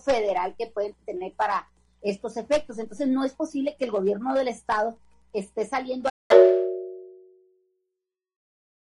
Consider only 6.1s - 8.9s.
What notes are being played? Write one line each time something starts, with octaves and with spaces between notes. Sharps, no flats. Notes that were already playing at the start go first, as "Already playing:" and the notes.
F#4 A#4 C#5 D5 E5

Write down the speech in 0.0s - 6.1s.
federal que pueden tener para estos efectos. Entonces no es posible que el gobierno del estado esté saliendo